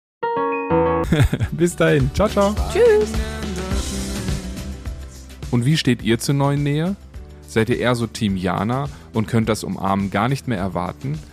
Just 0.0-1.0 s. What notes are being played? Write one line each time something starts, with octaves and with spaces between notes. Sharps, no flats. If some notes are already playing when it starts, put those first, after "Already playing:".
A#4
C#4
D#7
E2
C#4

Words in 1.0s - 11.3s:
bis dahin. Ciao, ciao. Tschüss. Und wie steht ihr zur neuen Nähe? Seid ihr eher so Team Jana und könnt das Umarmen gar nicht mehr erwarten?